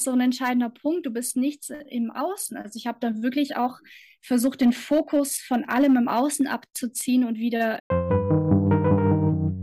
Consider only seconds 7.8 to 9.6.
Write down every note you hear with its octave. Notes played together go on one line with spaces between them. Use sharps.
F2 C5
G2 B4
D#3
G2
D#3 A#4
B4
G2
A#4
D#3
F#2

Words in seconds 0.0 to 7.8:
so ein entscheidender Punkt. Du bist nichts im Außen. Also ich habe dann wirklich auch versucht, den Fokus von allem im Außen abzuziehen und wieder